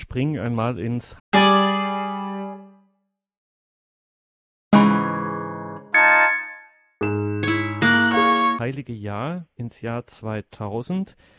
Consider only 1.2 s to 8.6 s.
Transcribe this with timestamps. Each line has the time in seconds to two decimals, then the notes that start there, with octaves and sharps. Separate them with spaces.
1.33 G3 G#4 D5
4.73 G#2 C#3 E3 G#3
5.94 D#4 F4 A5 G#6 A6 C#7
7.01 G#2 E7
7.43 E4 C#5
7.82 A#3 F#6
8.13 G#4 C#5 F5